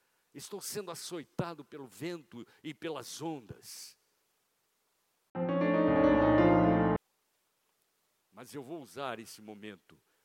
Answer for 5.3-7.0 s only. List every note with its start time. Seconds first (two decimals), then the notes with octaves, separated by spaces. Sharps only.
5.35 F3 C4
5.49 C#4
5.61 A3 D4
5.74 D#4
5.87 C2 D#4
5.96 C#4
6.04 D4
6.12 A#2
6.22 D#4
6.38 F3 F4
6.64 A3 F4